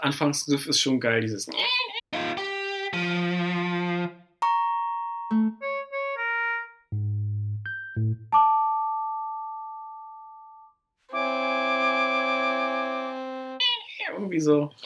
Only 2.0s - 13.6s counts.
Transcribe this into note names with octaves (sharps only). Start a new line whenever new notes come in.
D#4 F4
G4
F3
A#5 C#6
A3
C#5
C#5
A#4
G#2
G6
A2
A5 D6
C4 E4 C#5 G#5 D6